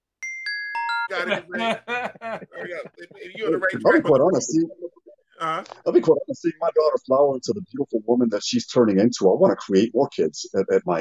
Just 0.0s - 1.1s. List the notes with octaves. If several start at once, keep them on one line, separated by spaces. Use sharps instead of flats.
C7
G#6
A#5
F6